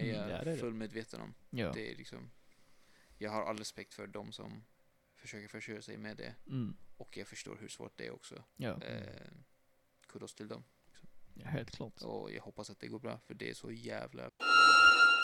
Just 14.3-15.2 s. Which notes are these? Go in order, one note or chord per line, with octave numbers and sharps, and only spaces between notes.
E6 F6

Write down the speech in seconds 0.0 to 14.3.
är Mm, jag ja, det är det. full medveten om. Ja. Det är liksom, jag har all respekt för de som försöker försörja sig med det. Mm. Och jag förstår hur svårt det är också. Ja. Eh, kudos till dem. Ja, helt klart. Och jag hoppas att det går bra, för det är så jävla